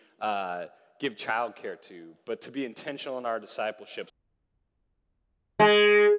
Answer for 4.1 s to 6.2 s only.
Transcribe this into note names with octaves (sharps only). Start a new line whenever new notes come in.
G#3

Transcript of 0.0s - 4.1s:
uh, give childcare to, but to be intentional in our discipleship.